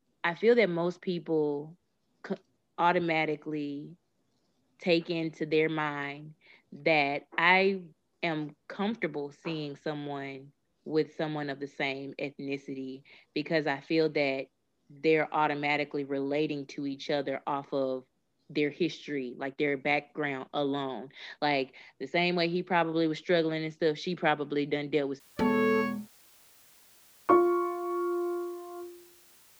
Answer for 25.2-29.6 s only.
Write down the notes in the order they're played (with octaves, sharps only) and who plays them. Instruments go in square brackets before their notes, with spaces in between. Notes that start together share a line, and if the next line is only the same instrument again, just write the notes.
[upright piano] E2 B2 [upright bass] G#3 [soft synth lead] A4 [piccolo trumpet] C#5
[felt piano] F4 C#6